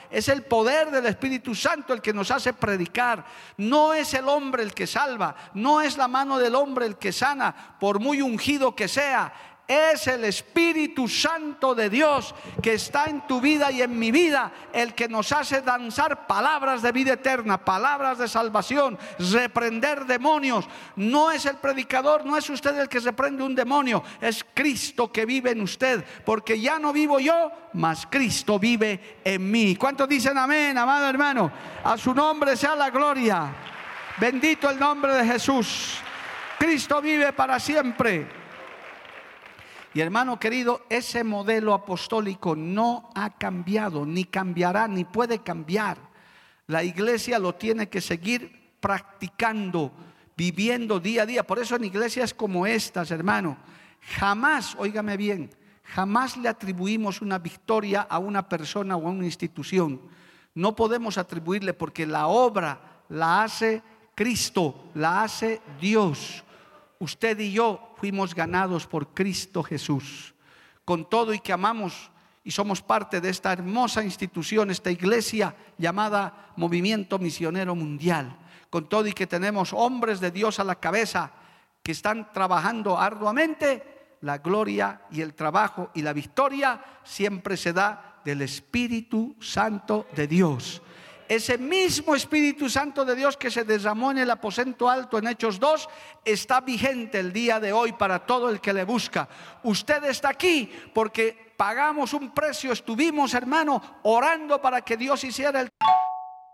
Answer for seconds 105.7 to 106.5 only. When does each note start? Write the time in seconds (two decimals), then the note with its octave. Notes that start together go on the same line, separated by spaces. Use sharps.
105.81 A5
105.84 C#6
105.88 F#5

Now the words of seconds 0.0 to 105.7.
Es el poder del Espíritu Santo el que nos hace predicar. No es el hombre el que salva. No es la mano del hombre el que sana, por muy ungido que sea es el Espíritu Santo de Dios que está en tu vida y en mi vida, el que nos hace danzar palabras de vida eterna, palabras de salvación, reprender demonios. No es el predicador, no es usted el que reprende un demonio, es Cristo que vive en usted, porque ya no vivo yo, mas Cristo vive en mí. ¿Cuántos dicen amén, amado hermano? A su nombre sea la gloria. Bendito el nombre de Jesús. Cristo vive para siempre. Y hermano querido, ese modelo apostólico no ha cambiado, ni cambiará, ni puede cambiar. La iglesia lo tiene que seguir practicando, viviendo día a día. Por eso en iglesias como estas, hermano, jamás, óigame bien, jamás le atribuimos una victoria a una persona o a una institución. No podemos atribuirle porque la obra la hace Cristo, la hace Dios usted y yo fuimos ganados por Cristo Jesús. Con todo y que amamos y somos parte de esta hermosa institución, esta iglesia llamada Movimiento Misionero Mundial. Con todo y que tenemos hombres de Dios a la cabeza que están trabajando arduamente, la gloria y el trabajo y la victoria siempre se da del Espíritu Santo de Dios. Ese mismo Espíritu Santo de Dios que se derramó en el aposento alto en Hechos 2 está vigente el día de hoy para todo el que le busca. Usted está aquí porque pagamos un precio, estuvimos, hermano, orando para que Dios hiciera el